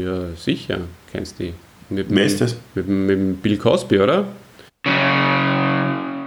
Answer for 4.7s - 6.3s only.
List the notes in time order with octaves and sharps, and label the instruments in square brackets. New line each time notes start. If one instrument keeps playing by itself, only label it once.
[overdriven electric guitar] C#3 F#3